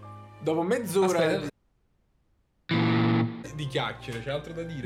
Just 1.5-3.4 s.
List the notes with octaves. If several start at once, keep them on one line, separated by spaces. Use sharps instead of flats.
A#2 E3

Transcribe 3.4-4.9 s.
di- di chiacchiere, c'è altro da dire?